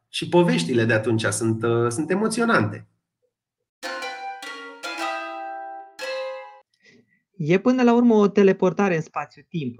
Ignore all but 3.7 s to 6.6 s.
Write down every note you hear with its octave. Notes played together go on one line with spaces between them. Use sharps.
C4 F4 A#4 F#6
B4 G5
C#4 A#4
E4 D5 F5 G#5
E4 G4 E5 D#6
G#4 C5 B5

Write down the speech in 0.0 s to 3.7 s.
Și poveștile de atunci sunt, uh, sunt emoționante.